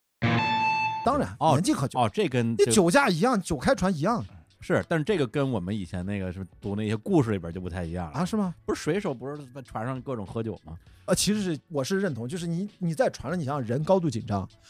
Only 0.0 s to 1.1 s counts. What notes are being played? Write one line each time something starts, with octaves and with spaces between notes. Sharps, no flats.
A#2 E3
A5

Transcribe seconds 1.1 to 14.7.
当然，严禁喝酒。哦，这跟那酒驾一样，酒开船一样。是，但是这个跟我们以前那个是读那些故事里边就不太一样了啊？是吗？不是水手不是在船上各种喝酒吗？啊，其实是我是认同，就是你你在船上，你想想人高度紧张，